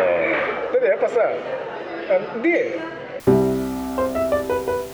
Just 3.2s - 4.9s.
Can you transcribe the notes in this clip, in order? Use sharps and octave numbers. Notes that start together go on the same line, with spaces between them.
C2 C3 G3
C5
E5
D5
B4
B4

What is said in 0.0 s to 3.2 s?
えだってやっぱさあで、